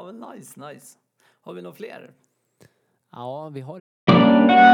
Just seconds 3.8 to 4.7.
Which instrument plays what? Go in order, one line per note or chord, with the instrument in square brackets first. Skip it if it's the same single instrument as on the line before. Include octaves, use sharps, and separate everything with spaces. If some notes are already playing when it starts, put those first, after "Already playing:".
[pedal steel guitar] G3 A#3 C#4 D4 D5
F#4 F#5